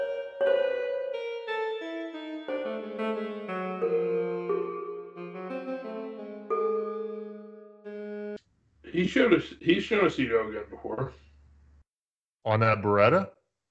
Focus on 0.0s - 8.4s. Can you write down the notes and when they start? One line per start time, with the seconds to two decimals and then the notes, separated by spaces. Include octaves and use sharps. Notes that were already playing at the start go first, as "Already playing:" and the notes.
Already playing: A#4 C#5
0.41 C#5
0.46 B4 C5
1.14 A#4
1.48 A4
1.81 E4
2.14 D#4
2.48 D4 C5
2.65 A3
2.82 G#3
2.98 A3
3.16 G#3
3.49 F#3
3.82 F3 A#4
4.49 G#4
5.16 F3
5.34 F#3
5.50 C4
5.67 C4
5.84 A3
6.18 G#3
6.50 G#3 A4
7.86 G#3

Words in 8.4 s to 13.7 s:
He showed us. He's shown a CO gun before. on that Beretta.